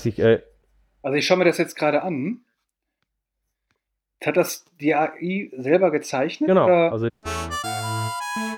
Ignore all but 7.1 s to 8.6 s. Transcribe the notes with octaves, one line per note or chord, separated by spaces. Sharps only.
E2 A3 C#4
D5
A2 F5 F#5
B5
G#5
A3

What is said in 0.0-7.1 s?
nicht. Äh, also ich schaue mir das jetzt gerade an. Hat das die AI selber gezeichnet? Genau. also